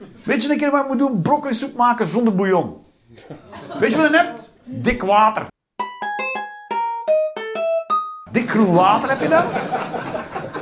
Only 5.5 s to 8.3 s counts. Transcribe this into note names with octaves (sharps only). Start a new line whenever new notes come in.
B5
G#5
C5
G#5
A#4
D#5
A4
E5
D#6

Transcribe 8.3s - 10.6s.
Dik groen water heb je dan.